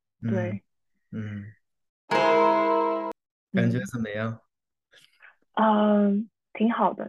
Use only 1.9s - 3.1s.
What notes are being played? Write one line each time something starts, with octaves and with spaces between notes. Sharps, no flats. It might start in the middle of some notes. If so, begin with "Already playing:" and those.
G#3 E4 A#4 C5